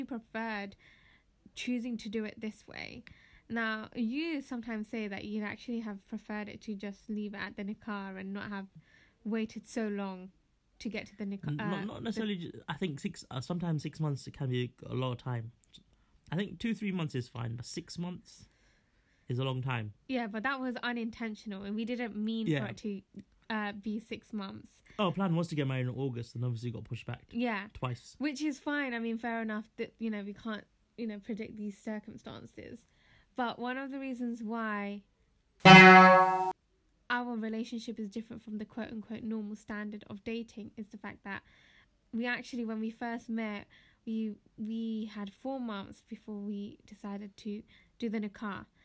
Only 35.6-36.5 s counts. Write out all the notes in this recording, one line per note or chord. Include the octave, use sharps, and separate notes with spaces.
F#3